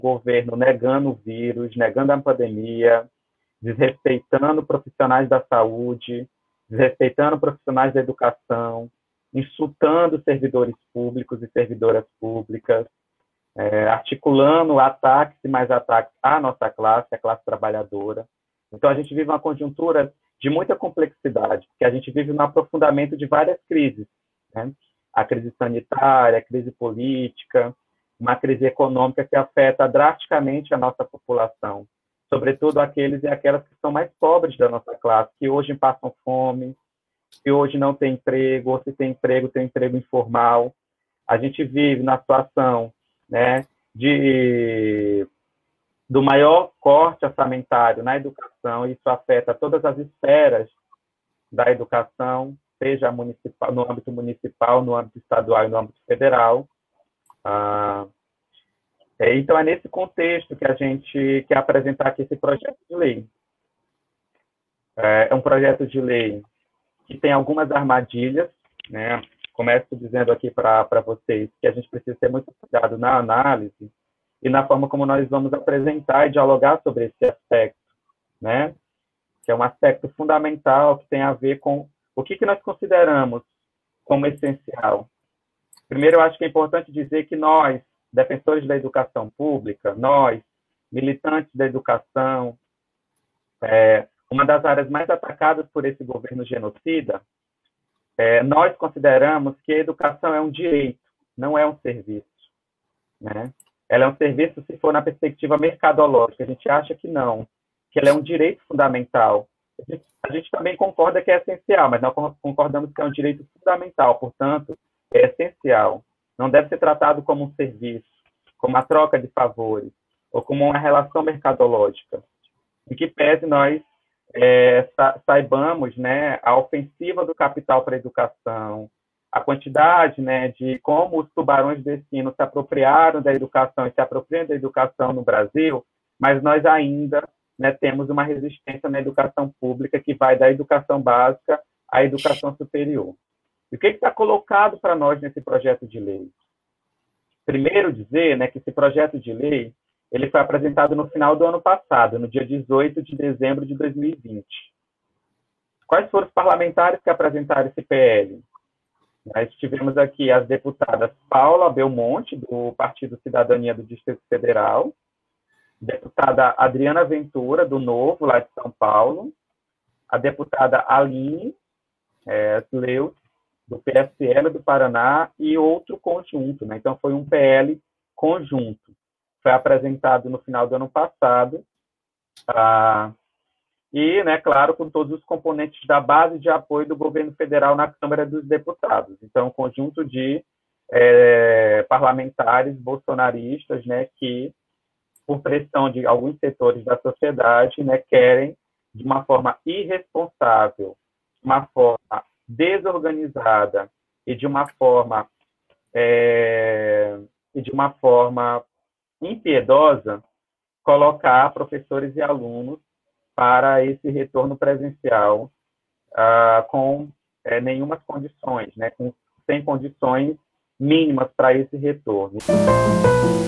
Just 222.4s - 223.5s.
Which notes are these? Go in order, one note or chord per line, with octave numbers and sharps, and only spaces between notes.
G#2 F3 D5
A#1 C5
G#2 F3
B1 B4
A2 F3